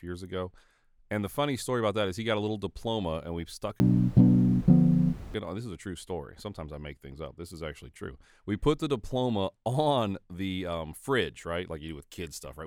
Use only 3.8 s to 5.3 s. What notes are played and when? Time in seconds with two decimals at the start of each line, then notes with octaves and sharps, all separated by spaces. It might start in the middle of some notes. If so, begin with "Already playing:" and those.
Already playing: B2 F#3 B3 D4
4.16 B2 F#3 B3 D4
4.67 D3 F3 B3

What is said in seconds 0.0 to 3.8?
years ago. And the funny story about that is he got a little diploma and we've stuck